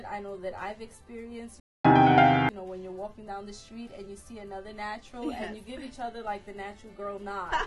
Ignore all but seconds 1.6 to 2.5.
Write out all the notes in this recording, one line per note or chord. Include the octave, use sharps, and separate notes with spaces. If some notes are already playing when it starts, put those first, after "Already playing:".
E2 C3 D#3 G#5
G5
F#5
F5 G5